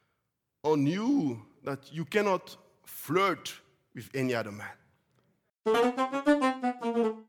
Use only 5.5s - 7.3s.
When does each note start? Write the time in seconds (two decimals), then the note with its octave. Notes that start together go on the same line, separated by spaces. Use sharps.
5.66 A3
5.74 A#3
5.83 B3
5.97 C4
6.12 C#4
6.26 D4
6.41 C4
6.62 B3
6.82 A#3
6.94 A#3
7.01 A3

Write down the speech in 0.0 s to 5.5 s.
on you that you cannot flirt with any other man